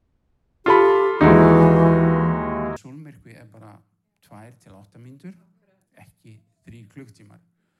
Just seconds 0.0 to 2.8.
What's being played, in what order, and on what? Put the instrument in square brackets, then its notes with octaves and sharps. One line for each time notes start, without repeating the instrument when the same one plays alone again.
[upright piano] F4 A4 B5 [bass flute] G4
[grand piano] D#2 G#3 [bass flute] E3 [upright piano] D#4 E4 F#4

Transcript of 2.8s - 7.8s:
sólmyrkvi er bara tvær til átta myndur ekki þrý klukktímar